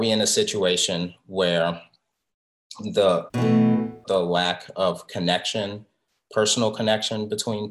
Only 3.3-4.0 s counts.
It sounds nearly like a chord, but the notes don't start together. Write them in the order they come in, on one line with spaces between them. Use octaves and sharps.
B2 E3 A3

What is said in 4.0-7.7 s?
the lack of connection, personal connection between